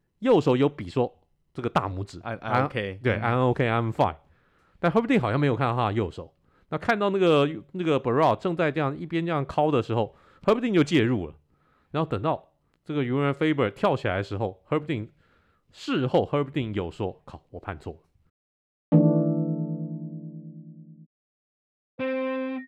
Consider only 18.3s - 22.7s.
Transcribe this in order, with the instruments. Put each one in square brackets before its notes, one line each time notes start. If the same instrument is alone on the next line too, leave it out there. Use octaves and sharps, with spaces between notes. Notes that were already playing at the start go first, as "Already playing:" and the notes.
[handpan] D#3 E3 A3 D4
[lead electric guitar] C4 [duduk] C5